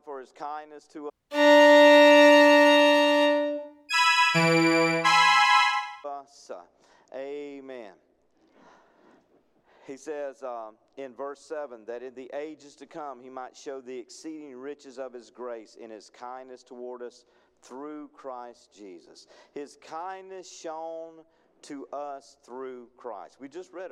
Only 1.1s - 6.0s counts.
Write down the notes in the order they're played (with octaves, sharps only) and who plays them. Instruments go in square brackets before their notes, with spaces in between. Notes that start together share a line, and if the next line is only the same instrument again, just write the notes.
[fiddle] D4 A#5
[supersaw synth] B5 E6 G#6 D#7
E3 D7
G#5 B5 C6 E6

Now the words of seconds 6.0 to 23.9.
us. Uh, amen. He says uh, in verse 7 that in the ages to come he might show the exceeding riches of his grace in his kindness toward us through Christ Jesus. His kindness shown to us through Christ. We just read